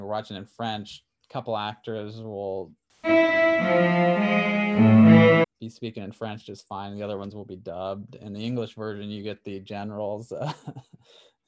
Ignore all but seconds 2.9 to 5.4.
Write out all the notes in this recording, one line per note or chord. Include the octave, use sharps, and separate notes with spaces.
E4
F3
G#3
A2
E3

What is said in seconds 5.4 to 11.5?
be speaking in french just fine. The other ones will be dubbed. In the english version you get the generals uh,